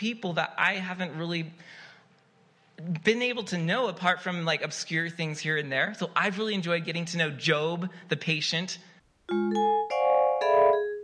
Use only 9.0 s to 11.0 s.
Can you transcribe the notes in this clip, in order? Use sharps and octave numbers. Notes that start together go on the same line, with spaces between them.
G#3 F4
A4 G#5
C5 D5 F5 F#5 G#5 C#6
G#4 A4 D5 E5 F5 B5
G#4